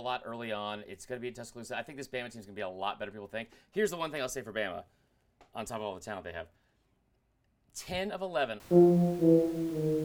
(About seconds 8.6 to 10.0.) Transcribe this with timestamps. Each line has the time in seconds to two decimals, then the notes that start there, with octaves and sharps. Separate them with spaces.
8.71 F3
9.20 E3
9.72 D#3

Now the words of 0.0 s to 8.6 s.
a lot early on. It's going to be in Tuscaloosa. I think this Bama team is going to be a lot better. People think. Here's the one thing I'll say for Bama, on top of all the talent they have: ten of eleven